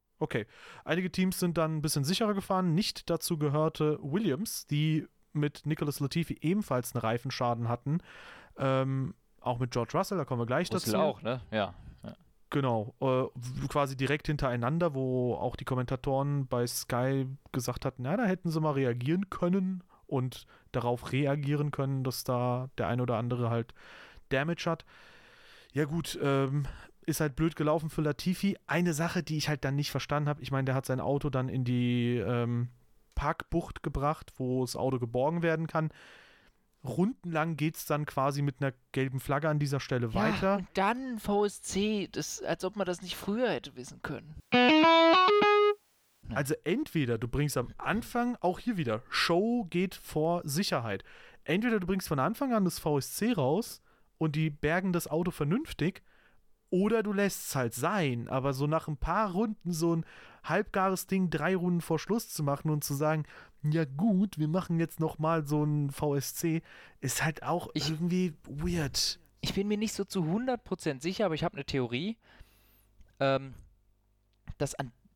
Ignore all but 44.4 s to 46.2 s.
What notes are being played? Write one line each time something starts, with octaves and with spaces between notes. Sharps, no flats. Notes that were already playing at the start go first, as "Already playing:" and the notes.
B3
D#4
E4
F#4
G#4
G#4